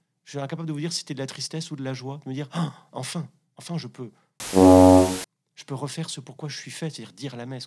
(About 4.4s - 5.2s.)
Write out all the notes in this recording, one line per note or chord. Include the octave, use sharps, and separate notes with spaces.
F#2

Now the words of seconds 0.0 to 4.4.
Je suis incapable de vous dire si c'était de la tristesse ou de la joie, de me dire ah, enfin, enfin, je peux,